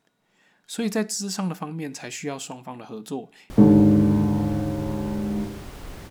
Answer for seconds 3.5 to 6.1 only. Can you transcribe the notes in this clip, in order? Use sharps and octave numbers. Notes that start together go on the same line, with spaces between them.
D#2 G#2 D3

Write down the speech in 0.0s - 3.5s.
所以在智商的方面，才需要双方的合作，